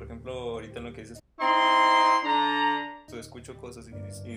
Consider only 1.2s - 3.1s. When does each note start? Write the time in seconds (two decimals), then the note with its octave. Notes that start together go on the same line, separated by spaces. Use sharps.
1.39 C4 D#4 E4 C6
2.24 D3 D4 A#5